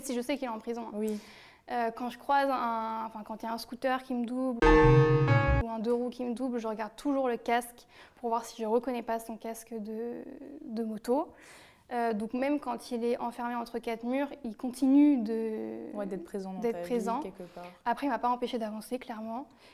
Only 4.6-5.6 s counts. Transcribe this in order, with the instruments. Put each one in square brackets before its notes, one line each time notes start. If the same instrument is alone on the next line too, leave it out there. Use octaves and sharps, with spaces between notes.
[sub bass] D#1 [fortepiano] D#3 A5
[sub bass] C3
C#3
[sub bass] A#2 [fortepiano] C#4
[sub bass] C2